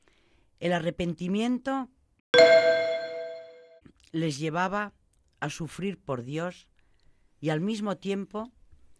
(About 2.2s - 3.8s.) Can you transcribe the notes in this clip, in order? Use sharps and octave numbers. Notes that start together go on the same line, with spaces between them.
B4 E5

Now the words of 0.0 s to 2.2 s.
El arrepentimiento